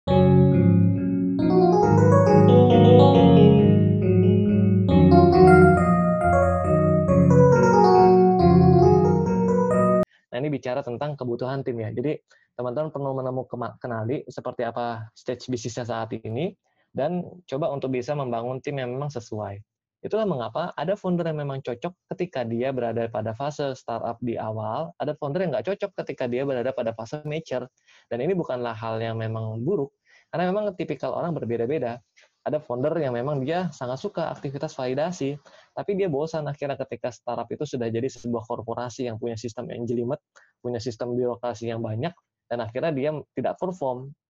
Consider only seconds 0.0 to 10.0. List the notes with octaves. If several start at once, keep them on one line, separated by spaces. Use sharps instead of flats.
F#2 C#3 F#3 C#4
G#2 F3
A#2 F#3
A#2 F3 D#4
F#4
F4
G#4
G#2 D#3 F#3 A#4
B4
C#5
G#2 D#3 F#3 G#4
B3
G#2 D#3 F#3 A#3
B3
C#4
F#2 C#3 F3 A#3
G#3
G#2 D#3 F#3
G#2 F3 F#3
G#3
G#2 F#3
F2 D#3 F#3 C#4
F4
F2 D#3 F#3 F#4
F5
F5
A#2 F3 D#5
F2 F3 F5
C#5
D#5
F#2 D#3 F#3 D#5
F#2 C#3 F3 C#5
B4
A#2 F#3 A#4
A#4
G#4
F#4
A#2 F#3
F2 C#3 F3 F4
F#4
F#4
F4
F#4
F#2 D#3 F#3 G#4
A#4
A#2 F#3 A#4
B4
A#2 F#3 D#5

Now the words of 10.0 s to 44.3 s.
Nah, ini bicara tentang kebutuhan tim ya. Jadi, teman-teman perlu menemukan kenali seperti apa stage bisnisnya saat ini dan coba untuk bisa membangun tim yang memang sesuai. Itulah mengapa ada founder yang memang cocok ketika dia berada pada fase startup di awal, ada founder yang nggak cocok ketika dia berada pada fase mature. Dan ini bukanlah hal yang memang buruk, karena memang tipikal orang berbeda-beda ada founder yang memang dia sangat suka aktivitas validasi, tapi dia bosan akhirnya ketika startup itu sudah jadi sebuah korporasi yang punya sistem yang jelimet, punya sistem birokrasi yang banyak, dan akhirnya dia tidak perform.